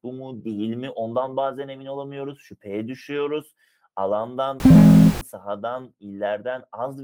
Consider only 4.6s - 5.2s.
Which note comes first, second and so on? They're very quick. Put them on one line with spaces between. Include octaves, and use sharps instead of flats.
C4 E3 G#3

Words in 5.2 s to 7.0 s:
sahadan, illerden az